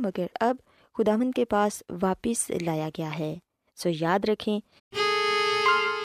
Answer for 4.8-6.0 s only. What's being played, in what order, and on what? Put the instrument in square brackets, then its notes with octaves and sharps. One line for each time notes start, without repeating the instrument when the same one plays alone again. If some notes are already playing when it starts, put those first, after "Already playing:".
[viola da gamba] G#4 A4
[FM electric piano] C6 F6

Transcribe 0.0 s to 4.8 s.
مگر اب خدامن کے پاس واپس لایا گیا ہے۔ سو یاد رکھیں